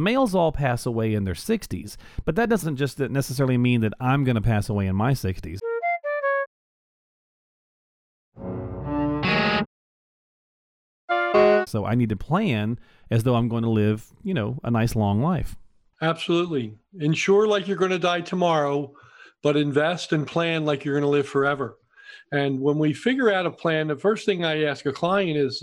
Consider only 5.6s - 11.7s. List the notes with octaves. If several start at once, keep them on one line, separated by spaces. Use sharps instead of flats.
A#4
F5
D5
C#5
B1 F#2 A2
D3
D#2 D#3 F#3 G#3 A3
F4 D5 F5
G#3 F#4